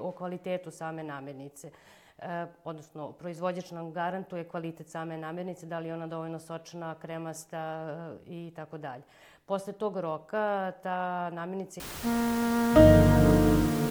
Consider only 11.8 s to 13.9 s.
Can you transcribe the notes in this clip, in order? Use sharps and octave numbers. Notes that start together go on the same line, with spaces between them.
A#3
G1 D3 D#3 F3 D#4 E4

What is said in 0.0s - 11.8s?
o kvalitetu same namirnice. E, odnosno proizvođač nam garantuje kvalitet same namirnice, da li je ona dovoljno sočna, kremasta e, i tako dalje. Posle tog roka ta namirnica